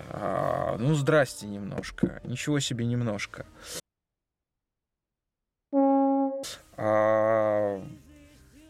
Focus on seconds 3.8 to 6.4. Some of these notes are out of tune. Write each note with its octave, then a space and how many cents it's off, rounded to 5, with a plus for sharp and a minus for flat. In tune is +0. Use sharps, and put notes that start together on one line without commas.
C#4 -25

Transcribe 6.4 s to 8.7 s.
А,